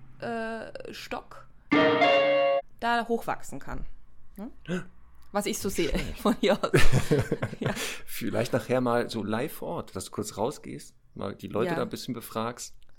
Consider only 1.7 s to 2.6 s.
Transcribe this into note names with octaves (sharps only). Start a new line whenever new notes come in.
D4 A4 A#4 D#5
C#5 F5